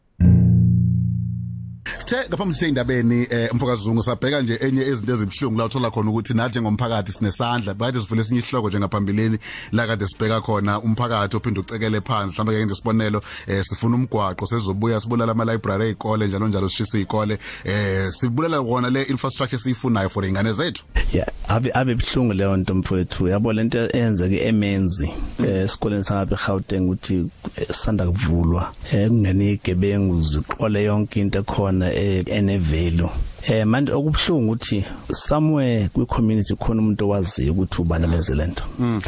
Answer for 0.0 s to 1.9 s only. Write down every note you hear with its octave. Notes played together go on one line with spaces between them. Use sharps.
F2 A#2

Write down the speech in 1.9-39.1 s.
Sithe ngaphambi seyindabeni eh mfokazi Zungu sabheka nje enye izinto ezibhlungu la uthola khona ukuthi nathi njengomphakathi sinesandla bakade sivule sinye isihloko njengaphambilini la kade sibheka khona umphakathi ophinde ucekele phansi. Mhlawumbe ke ngenze isibonelo eh sifuna umgwaqo sezobuya sibulala ama library ezikole njalo njalo sishisa izikole eh sibulela wona le infrastructure siyifunayo for ingane zethu. Yeah ave ave bhlungu leyo nto mfowethu. Yabo lento eyenzeke emenzi eh esikoleni sangabe Gauteng ukuthi eh, sanda kuvulwa. Eh kungene igebengu ziqole yonke into ekhona eh, enevelu. Eh manje okubhlungu ukuthi somewhere kwi community khona umuntu owaziyo ukuthi ubani lenze lento.